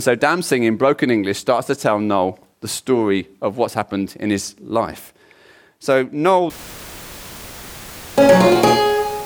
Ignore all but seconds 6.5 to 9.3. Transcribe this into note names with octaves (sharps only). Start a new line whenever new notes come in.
C#4
F#3
F4
F#4
G#4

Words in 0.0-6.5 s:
so Dam Singh, in broken English, starts to tell Noel the story of what's happened in his life. So Noel